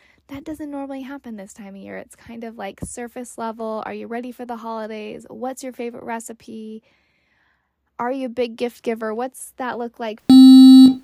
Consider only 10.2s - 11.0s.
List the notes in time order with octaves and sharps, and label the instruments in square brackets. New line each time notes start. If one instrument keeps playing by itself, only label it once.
[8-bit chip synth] C4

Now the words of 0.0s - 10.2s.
that doesn't normally happen this time of year. It's kind of like surface level. Are you ready for the holidays? What's your favorite recipe? Are you a big gift giver? What's that look like